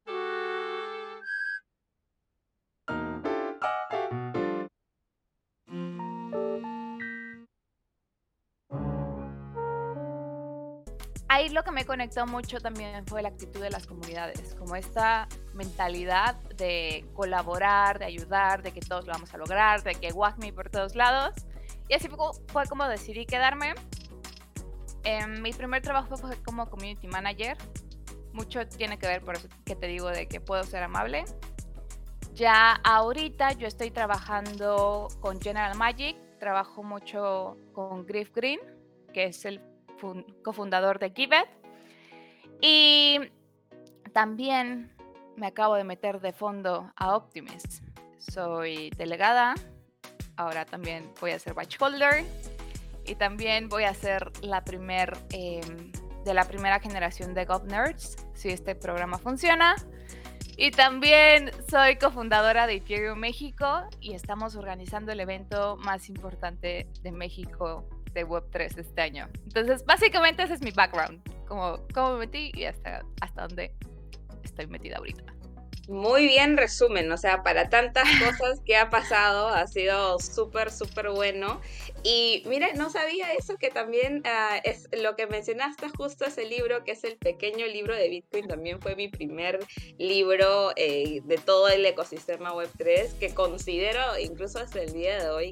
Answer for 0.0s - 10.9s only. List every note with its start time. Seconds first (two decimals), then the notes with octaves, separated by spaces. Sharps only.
0.08 G#3 F#4 G4 A4
1.23 G6 G#6
2.88 E1 A#3 D#4 F6
3.23 C#4 D4 E4 F4 G4 A4
3.62 D#5 F#5 G#5 D6 E6 F6
3.90 F#4 G4 A4 E5 F5 G#5
4.11 B2
4.34 F3 G3 D4 F4 A4
5.69 F3 C4
5.99 A#3 A#5
6.33 G4 A4 D5
6.64 A5
7.00 G6 A#6 B6
8.71 C#2 D3 C#4
9.16 C#3
9.56 A#4
9.96 D4